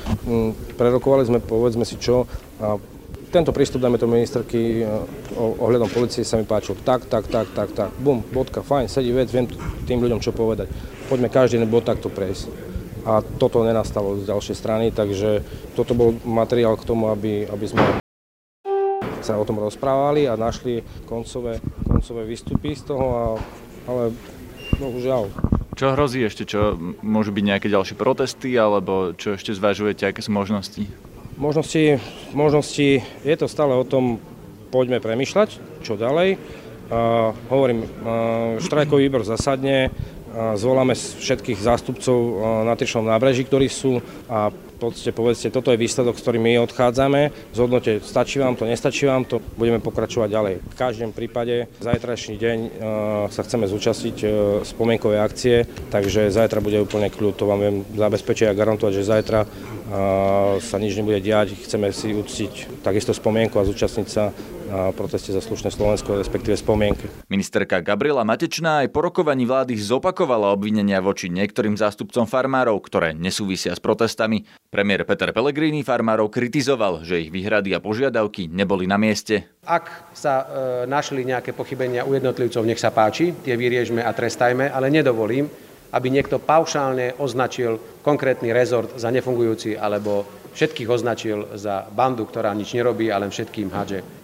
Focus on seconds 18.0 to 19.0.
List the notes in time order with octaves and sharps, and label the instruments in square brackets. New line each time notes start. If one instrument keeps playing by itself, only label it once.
[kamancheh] G4